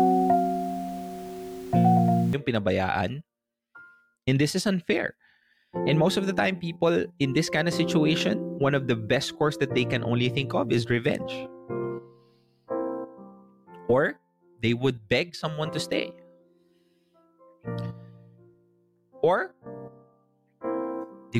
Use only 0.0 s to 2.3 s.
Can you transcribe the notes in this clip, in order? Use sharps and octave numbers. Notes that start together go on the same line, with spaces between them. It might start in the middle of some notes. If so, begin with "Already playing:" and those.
Already playing: F#3 C4 F#4 F#5
F5
A#2 F3 A#3 F5
F#5
F5
F5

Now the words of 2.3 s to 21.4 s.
yung pinabayaan. And this is unfair. And most of the time people in this kind of situation one of the best course that they can only think of is revenge. Or they would beg someone to stay. Or they